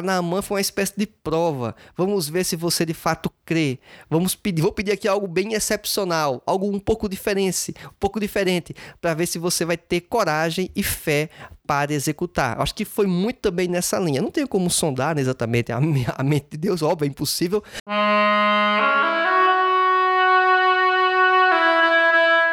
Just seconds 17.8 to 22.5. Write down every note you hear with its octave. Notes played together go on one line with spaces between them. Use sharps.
G#3
C#4
E4
F#4
F#4
E4
E4
E4